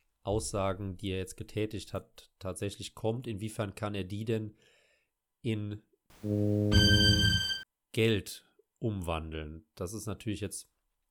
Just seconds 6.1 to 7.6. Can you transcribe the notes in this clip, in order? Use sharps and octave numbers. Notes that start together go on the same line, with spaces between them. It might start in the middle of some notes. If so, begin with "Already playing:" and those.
G#2
A1 E2 G2 G6